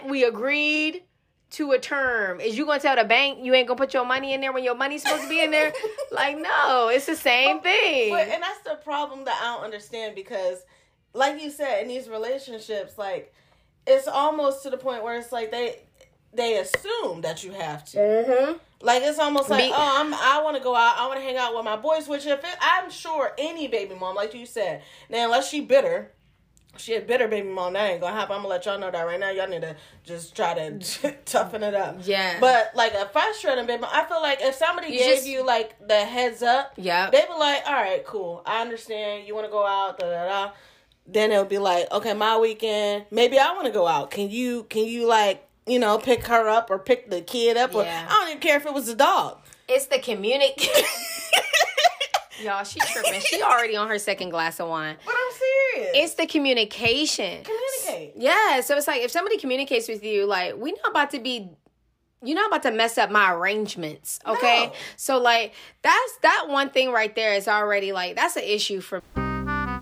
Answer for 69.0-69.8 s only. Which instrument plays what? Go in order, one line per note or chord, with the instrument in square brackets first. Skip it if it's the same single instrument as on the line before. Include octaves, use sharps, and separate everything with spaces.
[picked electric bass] C2 C3 G3 [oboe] D#4
[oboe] D4
B3